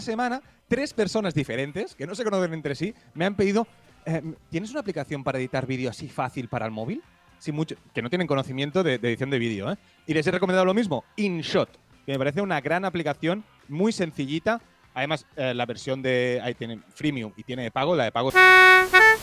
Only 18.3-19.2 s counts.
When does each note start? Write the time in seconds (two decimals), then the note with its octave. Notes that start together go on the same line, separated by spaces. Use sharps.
18.36 F#4
18.94 F#4
19.00 A4